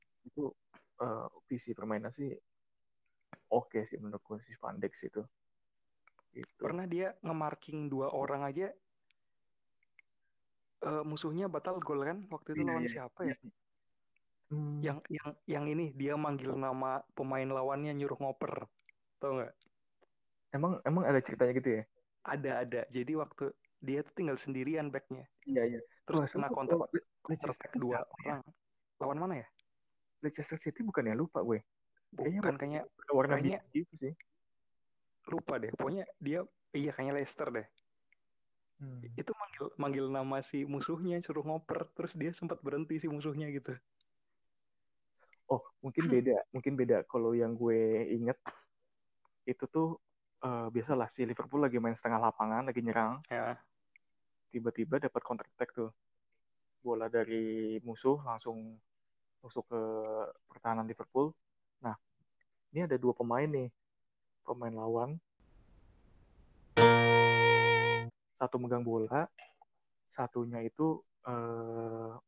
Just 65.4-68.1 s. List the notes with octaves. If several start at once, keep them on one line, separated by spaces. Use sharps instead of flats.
A#2 A#3 A#4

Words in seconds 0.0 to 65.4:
Itu uh, visi permainan sih oke okay sih menurut gue si Van Dijk itu. Gitu. Pernah dia nge-marking dua orang aja uh, musuhnya batal gol kan waktu itu iya, lawan iya. siapa ya? Hmm. Yang yang yang ini dia manggil nama pemain lawannya nyuruh ngoper, tau nggak? Emang emang ada ceritanya gitu ya? Ada ada. Jadi waktu dia tuh tinggal sendirian backnya. Iya iya. Terus kena counter counter back dua orang. Lawan mana ya? Leicester City bukan ya lupa gue. Bukan kayaknya warna kayaknya, gitu sih. Lupa deh. Pokoknya dia iya kayaknya Leicester deh. Hmm. Itu manggil manggil nama si musuhnya suruh ngoper terus dia sempat berhenti si musuhnya gitu. Oh, mungkin beda. mungkin beda. Kalau yang gue inget itu tuh uh, biasalah si Liverpool lagi main setengah lapangan, lagi nyerang. Ya. Tiba-tiba dapat counter attack tuh. Bola dari musuh langsung masuk ke pertahanan Liverpool. Nah, ini ada dua pemain nih. Pemain lawan,